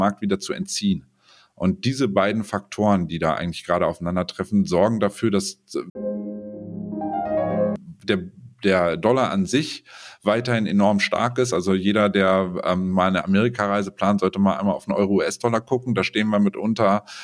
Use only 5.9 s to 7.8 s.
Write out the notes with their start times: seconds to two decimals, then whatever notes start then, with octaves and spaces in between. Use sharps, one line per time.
5.95 G#3 C5
6.14 D#4
6.34 G#2
6.53 F3
6.72 G#3
6.92 D#4
7.01 G5
7.11 G#2 F5
7.25 D#5
7.31 F3
7.37 C#5
7.50 G#3 C5